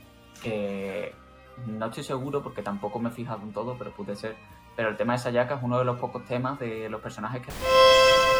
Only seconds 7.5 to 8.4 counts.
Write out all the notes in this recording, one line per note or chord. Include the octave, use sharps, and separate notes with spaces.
C5 E5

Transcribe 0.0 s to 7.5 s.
Que no estoy seguro porque tampoco me he fijado en todo, pero puede ser. Pero el tema de Sayaka es uno de los pocos temas de los personajes que